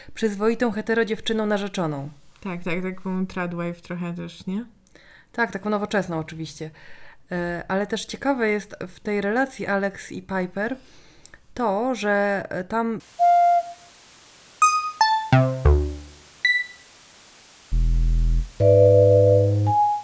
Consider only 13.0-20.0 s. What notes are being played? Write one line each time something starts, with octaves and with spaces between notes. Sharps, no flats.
F5
D#6
A5
C3
D2
B6
E1
G#2 B4 D5 E5
G#5